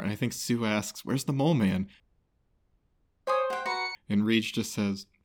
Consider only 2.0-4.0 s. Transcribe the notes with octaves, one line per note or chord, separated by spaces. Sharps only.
C5 C#5 G#5 D#6
F#5 G5
F#4 B4 A#5 C#7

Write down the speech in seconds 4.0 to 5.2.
And Reed just says,